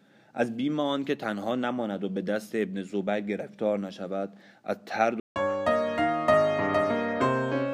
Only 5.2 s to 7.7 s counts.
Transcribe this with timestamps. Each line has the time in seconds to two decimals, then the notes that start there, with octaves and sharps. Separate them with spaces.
5.36 G2 C#5
5.66 A#3 D#5
5.97 D#3 F5
6.28 G#1 D#5
6.59 G2
6.74 D#5
6.90 A#3
7.20 C3 C5
7.51 C#4